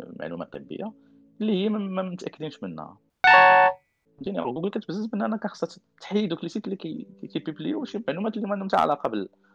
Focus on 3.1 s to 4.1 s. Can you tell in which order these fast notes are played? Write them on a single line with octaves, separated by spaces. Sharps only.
F#5 A5 A#5 C#5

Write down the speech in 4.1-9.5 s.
فهمتيني جوجل كتبزز من انك خاصها تحيد دوك les sites اللي كيبيبليو شي معلومات اللي ما عندهم حتى علاقة بال يعني